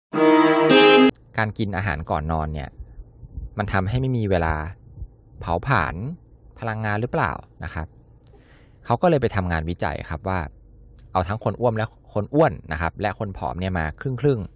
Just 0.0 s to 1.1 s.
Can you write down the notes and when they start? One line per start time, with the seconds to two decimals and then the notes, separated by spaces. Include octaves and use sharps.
0.14 D#3 E4
0.71 C4 G#4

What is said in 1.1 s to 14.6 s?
การกินอาหารก่อนนอนเนี่ยมันทำให้ไม่มีเวลาเผาผลาญพลังงานหรือเปล่านะครับเขาก็เลยไปทำงานวิจัยครับว่าเอาทั้งคนอ้วนและคนอ้วนนะครับ และคนผอมเนี่ยมาครึ่งครึ่ง